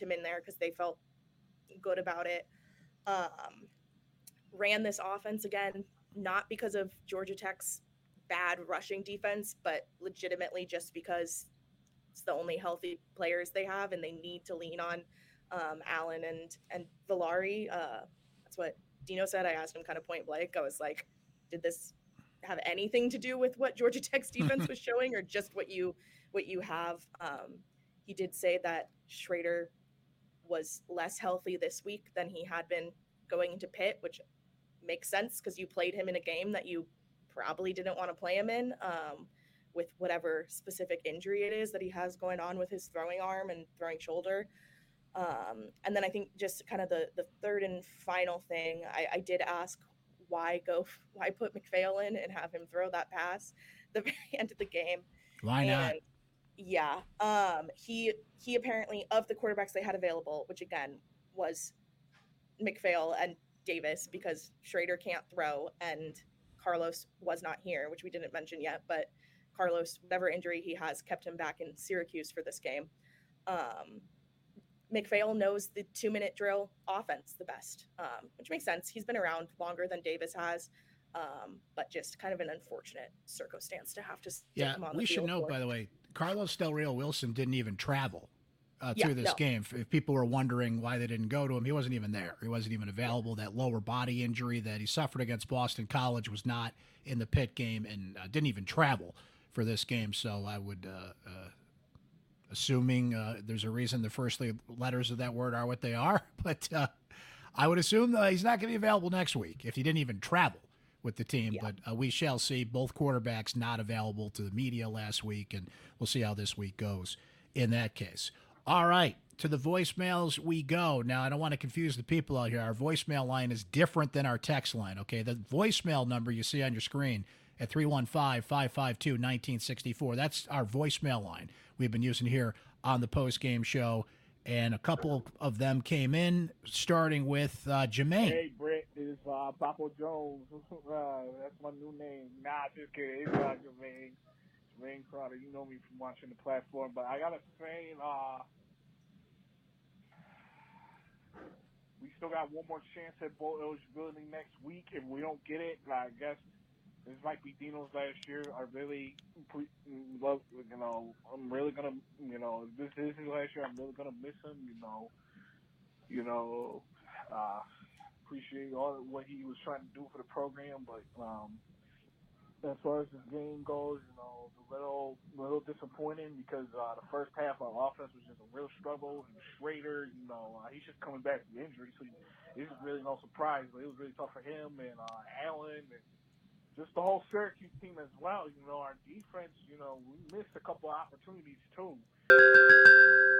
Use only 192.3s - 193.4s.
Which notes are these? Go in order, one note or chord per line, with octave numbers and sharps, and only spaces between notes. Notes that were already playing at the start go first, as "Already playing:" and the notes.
Already playing: G4 C5 F6 G6
G#6
G6
G#6
G6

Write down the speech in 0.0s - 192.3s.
him in there because they felt good about it. Um, ran this offense again, not because of Georgia Tech's bad rushing defense, but legitimately just because it's the only healthy players they have, and they need to lean on um, Allen and and Villari. Uh, that's what Dino said. I asked him kind of point blank. I was like, "Did this have anything to do with what Georgia Tech's defense was showing, or just what you what you have?" Um, he did say that Shrader was less healthy this week than he had been going into Pitt, which makes sense because you played him in a game that you probably didn't want to play him in. Um, with whatever specific injury it is that he has going on with his throwing arm and throwing shoulder. Um, and then I think just kind of the the third and final thing, I, I did ask why go why put McPhail in and have him throw that pass the very end of the game. Why not? And yeah, um, he he apparently of the quarterbacks they had available, which again was McPhail and Davis because Shrader can't throw and Carlos was not here, which we didn't mention yet, but Carlos, whatever injury he has, kept him back in Syracuse for this game. Um, McPhail knows the two minute drill offense the best, um, which makes sense. He's been around longer than Davis has, um, but just kind of an unfortunate circumstance to have to. Yeah, we should note, by the way, Carlos Del Rio Wilson didn't even travel uh, yeah, through this no. game. If people were wondering why they didn't go to him, he wasn't even there. He wasn't even available. That lower body injury that he suffered against Boston College was not in the Pitt game and uh, didn't even travel for this game. So I would, uh, uh, assuming uh, there's a reason the first letters of that word are what they are, but uh, I would assume that he's not going to be available next week if he didn't even travel with the team. Yeah. But uh, we shall see. Both quarterbacks not available to the media last week, and we'll see how this week goes in that case. All right. To the voicemails we go. Now, I don't want to confuse the people out here. Our voicemail line is different than our text line, okay? The voicemail number you see on your screen at 315 552 1964. That's our voicemail line we've been using here on the post game show. And a couple of them came in, starting with uh, Jermaine. Hey, Brett, it's uh, Papo Jones. uh, that's my new name. Nah, just kidding. It's uh, Jermaine. Jermaine Crowder. You know me from watching the platform. But I got to say, uh, we still got one more chance at bowl eligibility next week. If we don't get it, I guess this might be Dino's last year. I really pre- love, you know, I'm really gonna, you know, this is his last year. I'm really gonna miss him. You know, you know, uh, appreciate all what he was trying to do for the program, but um, as far as his game goes, you know, a little, little disappointing because uh, the first half our offense was just a real struggle. And Shrader, you know, uh, he's just coming back from injury, so it's really no surprise. But it was really tough for him and uh, Allen and just the whole Syracuse team as well. You know, our defense, you know, we missed a couple of opportunities too.